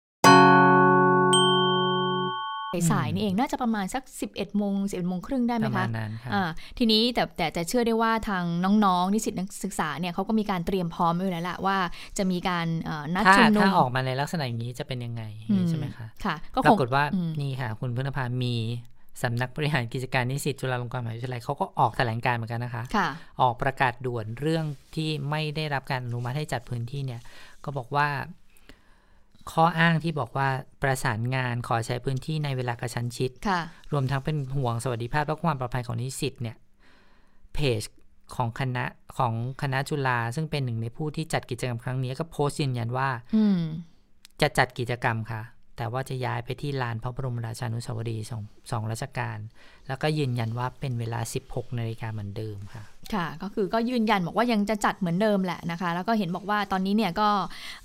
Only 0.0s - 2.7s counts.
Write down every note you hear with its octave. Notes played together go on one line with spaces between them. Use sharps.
C#3 F#3 A5 C#6 F#6
G7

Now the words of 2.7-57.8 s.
สายๆนี่เองน่าจะประมาณสัก 11โมง11โมงครึ่งได้ไหมคะ ทีนี้แต่แต่จะเชื่อได้ว่าทางน้องๆนิสิตนักศึกษาเนี่ยเขาก็มีการเตรียมพร้อมไว้แล้วแหละว่าจะมีการนัดชุมนุมถ้าออกมาในลักษณะอย่างนี้จะเป็นยังไงใช่ไหมคะค่ะก็ปรากฏว่านี่ค่ะ คุณพุทธภามีสำนักบริหารกิจการนิสิตจุฬาลงกรณ์มหาวิทยาลัยเขาก็ออกแถลงการเหมือนกันนะคะคะออกประกาศด่วนเรื่องที่ไม่ได้รับการอนุมัติให้จัดพื้นที่เนี่ยก็บอกว่าข้ออ้างที่บอกว่าประสานงานขอใช้พื้นที่ในเวลากระชั้นชิดรวมทั้งเป็นห่วงสวัสดิภาพและความปลอดภัยของนิสิตเนี่ยเพจของคณะของคณะจุฬาซึ่งเป็นหนึ่งในผู้ที่จัดกิจกรรมครั้งนี้ก็โพสต์ยืนยันว่าจะจัดกิจกรรมค่ะแต่ว่าจะย้ายไปที่ลานพระบรมราชานุสาวรีย์สองสองราชการ แล้วก็ยืนยันว่าเป็นเวลา 16นาฬิกาเหมือนเดิมค่ะ ค่ะ ก็คือก็ยืนยันบอกว่ายังจะจัดเหมือนเดิมแหละนะคะ แล้วก็เห็นบอกว่าตอนนี้เนี่ยก็